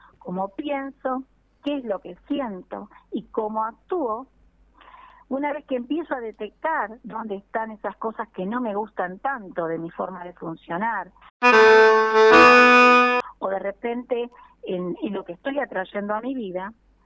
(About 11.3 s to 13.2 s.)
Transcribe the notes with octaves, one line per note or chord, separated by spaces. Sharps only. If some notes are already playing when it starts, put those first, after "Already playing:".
B3
A3
A3
E3 B3